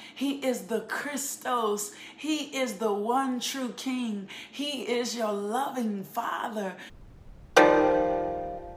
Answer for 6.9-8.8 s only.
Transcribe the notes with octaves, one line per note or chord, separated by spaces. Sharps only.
D#3 F3 G3